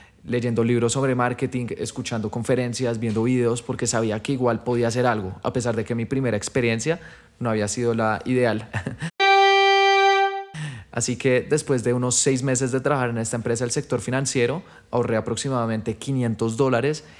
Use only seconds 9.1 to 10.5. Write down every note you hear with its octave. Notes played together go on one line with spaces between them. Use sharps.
G4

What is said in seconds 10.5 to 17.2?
Así que después de unos seis meses de trabajar en esta empresa del sector financiero, ahorré aproximadamente 500 dólares